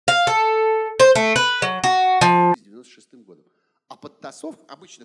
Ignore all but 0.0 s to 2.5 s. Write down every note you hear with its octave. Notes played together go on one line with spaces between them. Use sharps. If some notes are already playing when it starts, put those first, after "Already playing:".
F5
A4
C5
A3
B4
F#3
F#4
F3